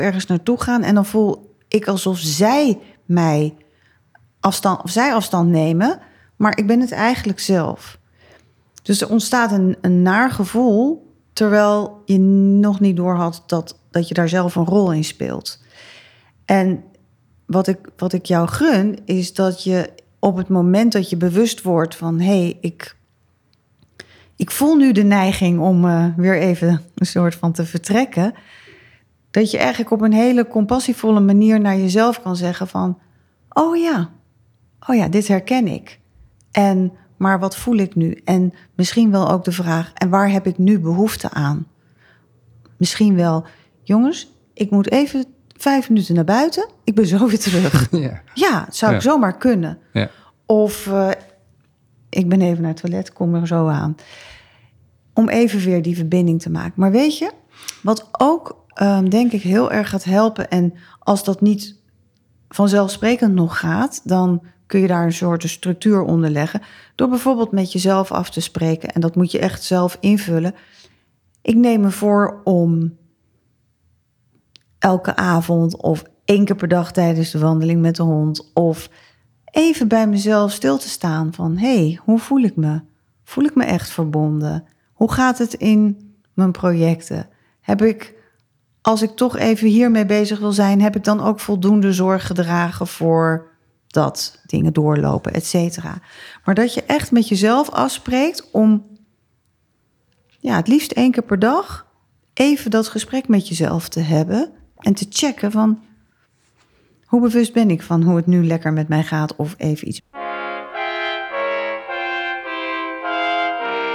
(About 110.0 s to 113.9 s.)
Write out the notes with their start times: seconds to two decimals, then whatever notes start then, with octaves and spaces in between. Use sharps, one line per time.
110.15 G#3 C#4 F4 C5 F5
110.72 F4 G#4 E5 G5
111.30 G#3 E4 A#4 C#5
111.87 F4 C5 G5
112.45 E4 G4 C5
113.02 E4 G#4 C5 F5
113.60 G3 C4 E4 A#4